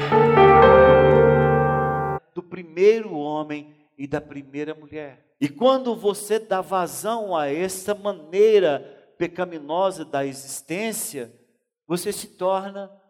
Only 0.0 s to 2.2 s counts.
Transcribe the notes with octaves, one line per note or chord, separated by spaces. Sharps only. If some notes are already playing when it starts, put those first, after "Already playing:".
Already playing: D3
A#3 A4
D#2 G4
A#4
G3 C5
D3
A#3